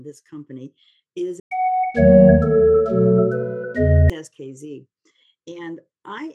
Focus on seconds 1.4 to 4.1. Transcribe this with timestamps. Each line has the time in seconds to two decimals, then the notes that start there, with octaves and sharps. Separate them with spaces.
1.52 F#5
1.97 D#2 D#3 F#3 A3 C#5
2.42 A4
2.86 B2 F#3 A3 A4
3.32 B4
3.76 E2 C#3 D#5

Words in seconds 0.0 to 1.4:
this company is